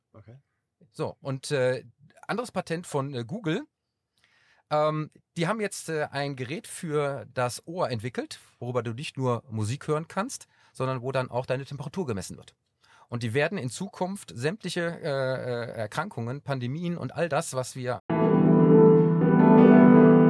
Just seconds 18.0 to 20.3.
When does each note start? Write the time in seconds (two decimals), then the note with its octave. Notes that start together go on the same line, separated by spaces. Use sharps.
18.09 E3 A3
18.21 G3 B3
18.34 D3
18.46 E3
18.59 D3 G3
18.71 E3 A3
19.21 G3 B3
19.39 A3 D4
19.57 G3 B3
19.70 E3
19.83 D3
19.95 E3